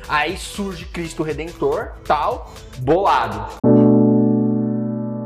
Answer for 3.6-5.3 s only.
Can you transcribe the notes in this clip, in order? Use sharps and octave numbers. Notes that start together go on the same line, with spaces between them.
B2 A3 D4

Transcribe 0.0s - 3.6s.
Aí surge Cristo Redentor, tal, bolado.